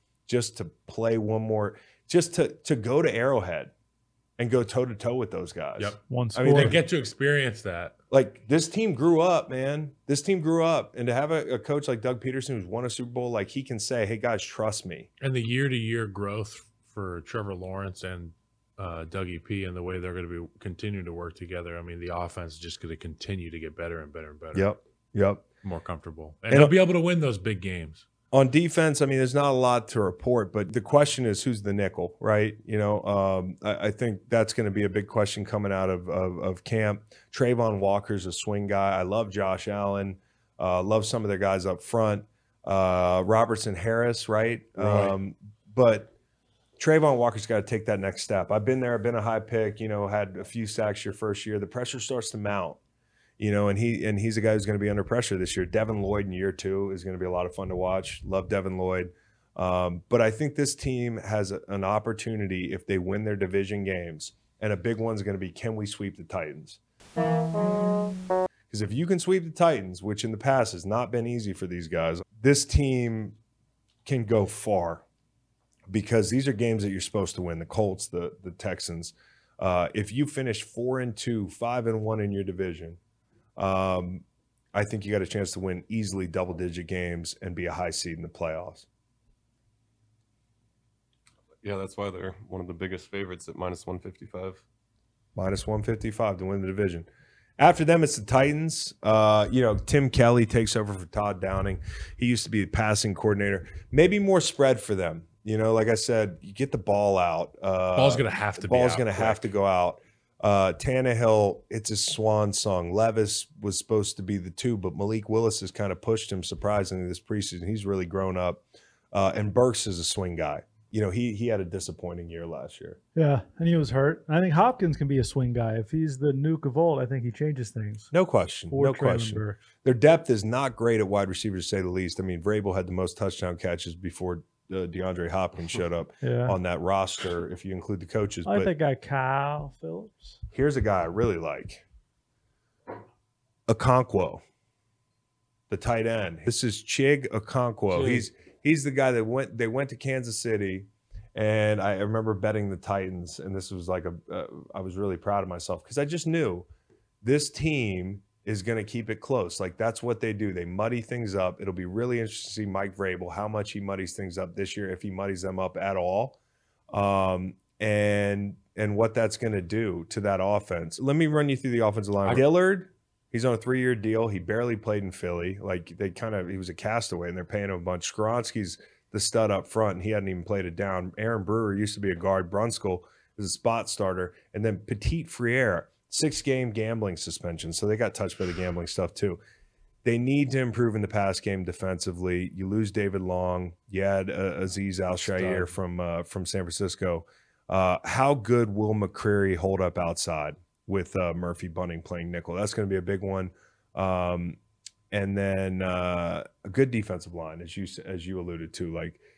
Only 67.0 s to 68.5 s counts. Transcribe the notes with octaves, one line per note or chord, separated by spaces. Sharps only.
E3 A#3
F#3 G#3
F#3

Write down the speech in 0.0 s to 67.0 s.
just to play one more, just to to go to Arrowhead and go toe to toe with those guys. Yep. One I mean, They get to experience that. Like this team grew up, man. This team grew up, and to have a, a coach like Doug Pederson who's won a Super Bowl, like he can say, "Hey guys, trust me." And the year to year growth for Trevor Lawrence and uh, Dougie P and the way they're going to be continuing to work together. I mean, the offense is just going to continue to get better and better and better. Yep, yep. More comfortable. And, And- they'll be able to win those big games. on defense, I mean, there's not a lot to report, but the question is who's the nickel, right? You know, um, I, I think that's going to be a big question coming out of, of, of camp. Travon Walker's a swing guy. I love Josh Allen. Uh, love some of their guys up front. Uh, Robertson Harris, right? Right. Um, but Travon Walker's got to take that next step. I've been there. I've been a high pick. You know, had a few sacks your first year. The pressure starts to mount. You know, and he and he's a guy who's going to be under pressure this year. Devin Lloyd in year two is going to be a lot of fun to watch. Love Devin Lloyd, um, but I think this team has a, an opportunity if they win their division games, and a big one's going to be can we sweep the Titans?